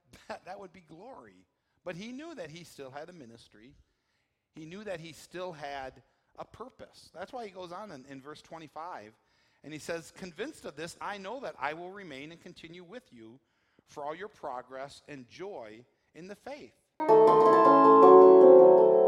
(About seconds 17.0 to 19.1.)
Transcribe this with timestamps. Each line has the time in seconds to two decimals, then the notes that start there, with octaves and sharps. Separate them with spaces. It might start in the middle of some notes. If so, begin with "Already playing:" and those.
Already playing: D#4
17.09 A3
17.27 A3 C6
17.40 C6
17.45 E4
17.53 A5
17.65 C#4 C6
17.84 A3
18.02 F#3 C#6
18.22 E4
18.41 C4
18.59 F#3
18.78 A3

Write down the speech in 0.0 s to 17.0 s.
that, that would be glory. But he knew that he still had a ministry. He knew that he still had a purpose. That's why he goes on in, in verse 25 and he says, Convinced of this, I know that I will remain and continue with you for all your progress and joy in the faith.